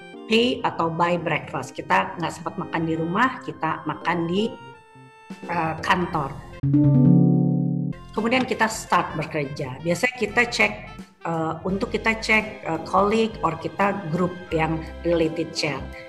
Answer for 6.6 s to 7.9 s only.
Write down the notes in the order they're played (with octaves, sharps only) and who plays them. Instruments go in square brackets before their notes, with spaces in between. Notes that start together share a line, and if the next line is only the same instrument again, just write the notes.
[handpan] C#3
D4
C#3
B3
F3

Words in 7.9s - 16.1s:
Kemudian kita start bekerja. Biasanya kita cek uh, untuk kita cek uh, colleague or kita grup yang related chat.